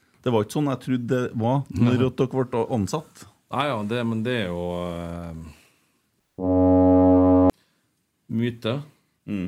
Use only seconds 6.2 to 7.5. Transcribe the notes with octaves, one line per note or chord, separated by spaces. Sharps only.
F#2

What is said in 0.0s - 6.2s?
Det var ikke sånn jeg trodde det var når dere ble ansatt. Nei, ja, det, men det er jo uh,